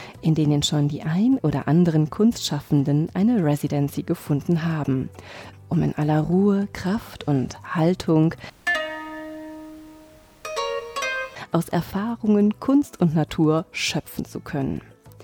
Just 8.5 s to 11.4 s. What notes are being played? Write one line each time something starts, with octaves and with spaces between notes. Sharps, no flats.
F4
D#4
D#5
A#4 C#5
C#5
C5 D#5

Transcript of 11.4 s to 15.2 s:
aus Erfahrungen Kunst und Natur schöpfen zu können.